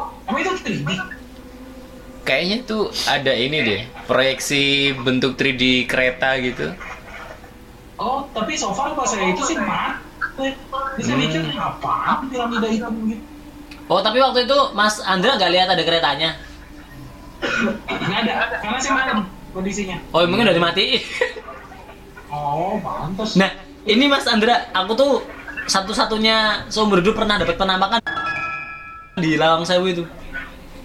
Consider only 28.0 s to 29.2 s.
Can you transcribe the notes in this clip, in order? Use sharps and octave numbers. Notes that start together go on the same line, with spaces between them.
G#6
E6
D#7
D7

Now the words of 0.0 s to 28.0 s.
emang itu 3D Kayaknya tuh ada ini deh, proyeksi bentuk 3D kereta gitu. Oh, tapi so far pas saya itu sih mat. Jadi saya mikir apaan piramida hitam gitu. Oh tapi waktu itu Mas Andra nggak lihat ada keretanya? Nggak ada, karena saya malam kondisinya. Oh mungkin udah dimatiin. Oh, pantas. Nah ini Mas Andra, aku tuh satu-satunya seumur hidup pernah dapat penampakan